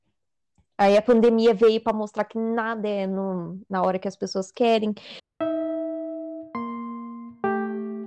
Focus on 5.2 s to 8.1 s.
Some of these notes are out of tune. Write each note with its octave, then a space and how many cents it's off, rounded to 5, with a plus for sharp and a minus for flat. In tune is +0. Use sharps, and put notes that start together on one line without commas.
D#4 +20 E5 -10
A#3 +10 C6 +0
A3 +0 G4 +0